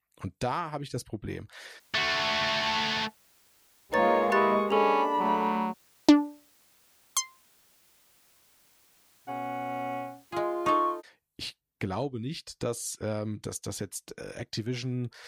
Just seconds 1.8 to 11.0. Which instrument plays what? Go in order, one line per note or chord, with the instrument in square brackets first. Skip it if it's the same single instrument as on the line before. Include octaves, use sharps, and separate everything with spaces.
[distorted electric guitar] A3 F#4
[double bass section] G#3 A#3 [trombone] D#4 [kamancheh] F4 C#5 [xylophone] B4 A6
[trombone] E4 [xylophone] G4 F#6 A6 [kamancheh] D#5 C#6
[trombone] C#4 [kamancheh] D4 B5 [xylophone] G#4 A4
[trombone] F#3 [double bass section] A3
[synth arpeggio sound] D4
C6
[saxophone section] B2 C#4 F#5
[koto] G#3 G#4 [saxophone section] F4
[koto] D#4 A4 [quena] C#6